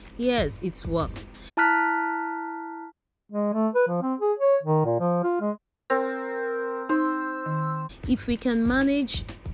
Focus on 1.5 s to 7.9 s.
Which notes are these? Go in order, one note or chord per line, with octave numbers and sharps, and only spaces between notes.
E4 A5 A#5 F6 F#6 B6
G#3
A3
B4
F3
C4
G#4
C#5
D#3
A#2
F3
F4
G#3
C4 A#4
D#4 C5 E6
D#3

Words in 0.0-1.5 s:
Yes, it works.